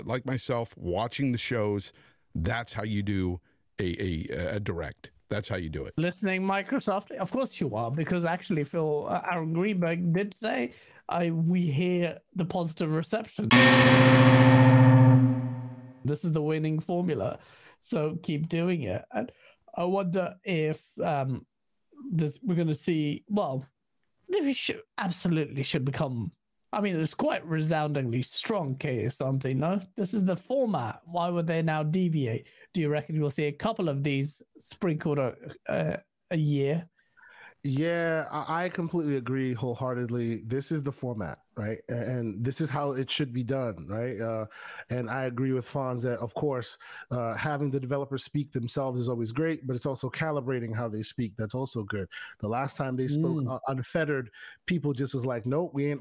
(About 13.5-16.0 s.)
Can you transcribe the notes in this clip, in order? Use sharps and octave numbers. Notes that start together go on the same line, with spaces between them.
B2 C4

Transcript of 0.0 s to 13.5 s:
like myself watching the shows, that's how you do a, a, a direct. That's how you do it. listening Microsoft? Of course you are, because actually Phil uh, Aaron Greenberg did say, "I we hear the positive reception.